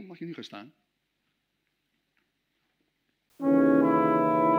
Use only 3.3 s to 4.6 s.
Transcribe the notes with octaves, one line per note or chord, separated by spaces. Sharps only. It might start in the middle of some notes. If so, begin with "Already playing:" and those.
D#2 C#3 E3 C#4
E4